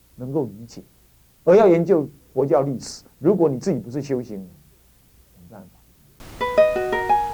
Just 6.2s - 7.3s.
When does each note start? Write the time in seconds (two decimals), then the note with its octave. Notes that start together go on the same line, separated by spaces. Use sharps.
6.41 B4
6.58 D#5
6.76 F#4
6.92 A#4
7.09 G#5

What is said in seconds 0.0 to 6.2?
能够理解，而要研究佛教历史。如果你自己不是修行人，没办法。